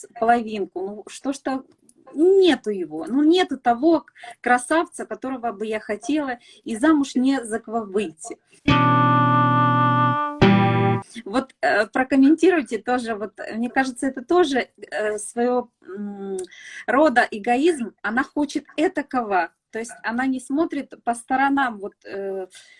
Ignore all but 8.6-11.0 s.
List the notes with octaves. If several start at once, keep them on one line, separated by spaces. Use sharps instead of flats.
B2 E3 C#4 D4
G2 A#2 E3 G3